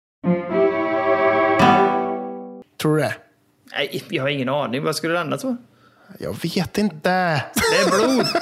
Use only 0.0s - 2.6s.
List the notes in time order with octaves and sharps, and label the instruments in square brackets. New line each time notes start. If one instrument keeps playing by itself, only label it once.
[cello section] F3
E4 G4 C#5
[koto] G3 B3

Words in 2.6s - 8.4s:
tror du det? Nej, jag har ingen aning. Vad skulle det annat vara? Jag vet inte. Det är blod!